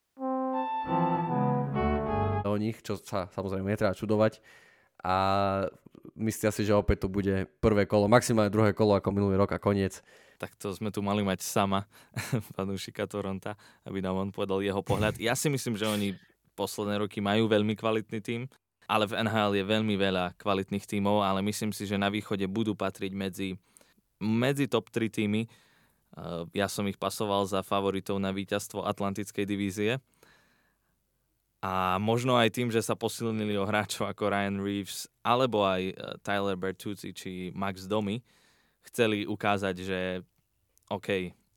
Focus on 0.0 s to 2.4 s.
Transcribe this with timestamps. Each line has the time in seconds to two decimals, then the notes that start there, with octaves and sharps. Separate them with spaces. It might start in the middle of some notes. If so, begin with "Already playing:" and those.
0.20 C4
0.54 A5
0.85 E3 F3 C4
1.28 C#3 G#3 B3
1.75 D2 D3 A3 F#4
2.07 G1 G#4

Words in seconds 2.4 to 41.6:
o nich, čo sa samozrejme netreba čudovať. A myslia si, že opäť to bude prvé kolo, maximálne druhé kolo ako minulý rok a koniec. Tak to sme tu mali mať sama, fanúšika Toronta, aby nám on povedal jeho pohľad. Ja si myslím, že oni posledné roky majú veľmi kvalitný tým ale v NHL je veľmi veľa kvalitných tímov, ale myslím si, že na východe budú patriť medzi, medzi top 3 týmy. Ja som ich pasoval za favoritov na víťazstvo Atlantickej divízie. A možno aj tým, že sa posilnili o hráčov ako Ryan Reeves alebo aj e, Tyler Bertuzzi či Max Domi, chceli ukázať, že OK,